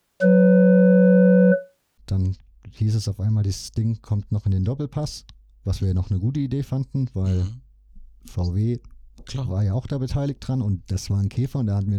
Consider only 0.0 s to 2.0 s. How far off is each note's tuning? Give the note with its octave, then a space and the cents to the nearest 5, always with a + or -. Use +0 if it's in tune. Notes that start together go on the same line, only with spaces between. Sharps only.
F#3 +0 B4 +20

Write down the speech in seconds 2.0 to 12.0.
Dann hieß es auf einmal, dieses Ding kommt noch in den Doppelpass, was wir noch eine gute Idee fanden, weil mhm. VW Klar. war ja auch da beteiligt dran und das war ein Käfer und da hatten wir